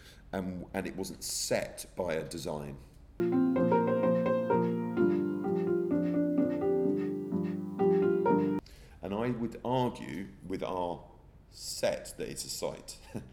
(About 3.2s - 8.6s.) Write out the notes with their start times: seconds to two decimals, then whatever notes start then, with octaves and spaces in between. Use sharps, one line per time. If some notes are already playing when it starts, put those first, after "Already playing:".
Already playing: A#2 F3 F4
3.32 C4
3.56 A#2 F3 C5
3.72 A#4
3.87 C5
4.03 A#2 F3 C5
4.26 C5
4.50 A#2 F3 A#4
4.97 G2 D3 F3 F4
5.44 G2 F3 G4
5.67 F4
5.91 F2 F3 D4
6.14 D4
6.38 F2 D3 F3 D4
6.61 G4
6.85 G2 D3 F3
7.32 G2 F3
7.78 G2 F3 G4
8.02 F4
8.26 G2 D3 F3 A#4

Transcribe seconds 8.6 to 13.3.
And I would argue with our set that it's a site.